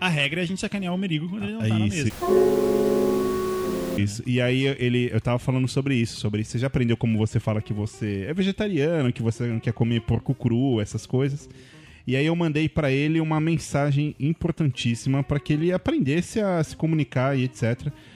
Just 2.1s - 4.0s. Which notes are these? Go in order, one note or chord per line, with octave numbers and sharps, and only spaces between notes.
F4
F2 C#3 G#3 F#4
F2 C3 F3 G#3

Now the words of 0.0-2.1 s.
A regra é a gente sacanear o Merigo quando ele não tá na isso, mesa.